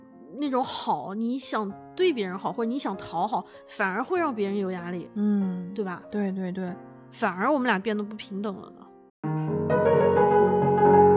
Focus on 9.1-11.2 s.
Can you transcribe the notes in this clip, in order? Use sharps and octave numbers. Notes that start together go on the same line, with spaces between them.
D#3
F#1
F#1 B4 D#5
A#4 C#5
F#1
A#4 C#5
F#1 G#4 B4
G#4 B4
F#3
G#4
C#3 G#4
G#4
F#2
G#4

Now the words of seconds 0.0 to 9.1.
那种好，你想对别人好，或者你想讨好，反而会让别人有压力，嗯，对吧？对对对，反而我们俩变得不平等了呢。